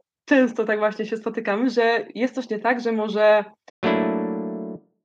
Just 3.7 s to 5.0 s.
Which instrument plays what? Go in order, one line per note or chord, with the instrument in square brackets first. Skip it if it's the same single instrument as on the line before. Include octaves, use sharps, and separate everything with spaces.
[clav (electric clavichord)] F#3 A3 A#3 D4 E4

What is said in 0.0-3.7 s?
Często tak właśnie się spotykamy, że jest coś nie tak, że może